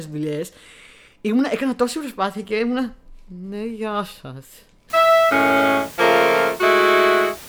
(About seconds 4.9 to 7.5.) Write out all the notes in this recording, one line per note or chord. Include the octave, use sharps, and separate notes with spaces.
E5
F#2 A2 D#3 G#3 C#4
C#3 F3 A3 A#3 F4 A#4
G#3 A3 E4 F#4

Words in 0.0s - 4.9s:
τις δουλειές. Ήμουνα, έκανα τόση προσπάθεια και ήμουνα. Ναι, γεια σας.